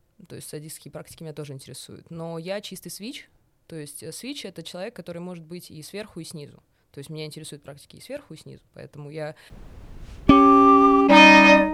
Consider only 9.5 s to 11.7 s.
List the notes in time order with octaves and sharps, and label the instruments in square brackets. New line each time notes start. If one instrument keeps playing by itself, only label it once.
[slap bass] C#4 [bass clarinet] G4 [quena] D6
[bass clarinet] G3 [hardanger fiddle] D#4 D#5 [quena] D5